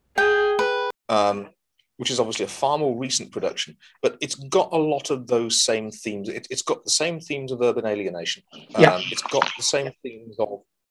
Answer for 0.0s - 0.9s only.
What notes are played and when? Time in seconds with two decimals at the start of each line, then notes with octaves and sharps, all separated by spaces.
0.17 G#4 G5
0.59 B4